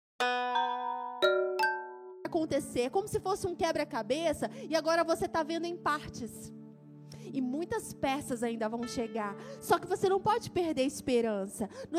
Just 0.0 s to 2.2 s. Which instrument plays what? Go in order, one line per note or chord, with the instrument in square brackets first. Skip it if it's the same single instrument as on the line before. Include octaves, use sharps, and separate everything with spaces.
[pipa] B3
[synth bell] A#5
[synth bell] F#4 [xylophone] D5 D#5 F6
[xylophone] A5 G6